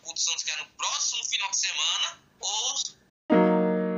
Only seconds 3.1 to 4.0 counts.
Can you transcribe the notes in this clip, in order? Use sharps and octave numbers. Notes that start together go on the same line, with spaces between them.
F#3 A#3 D#4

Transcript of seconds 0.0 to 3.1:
contra o Santos, que é no próximo final de semana, ou